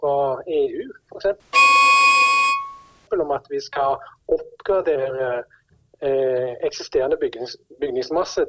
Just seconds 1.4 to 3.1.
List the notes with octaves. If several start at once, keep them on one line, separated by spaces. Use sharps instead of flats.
C#6 D#7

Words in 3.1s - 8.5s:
om at vi skal oppgradere eh, eksisterende bygnings, bygningsmasse